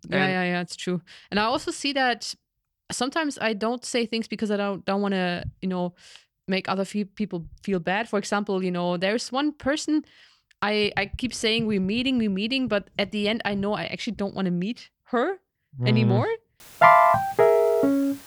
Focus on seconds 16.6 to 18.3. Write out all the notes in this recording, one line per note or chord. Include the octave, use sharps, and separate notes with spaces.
E5 F5 A5 B5 C6 D6
G5
G#4 A#4 E5
C#4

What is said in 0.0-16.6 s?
Yeah, And- yeah, yeah. It's true. And I also see that sometimes I don't say things because I don't don't want to, you know, make other fe- people feel bad. For example, you know, there's one person I I keep saying we're meeting, we're meeting, but at the end I know I actually don't want to meet her mm. anymore.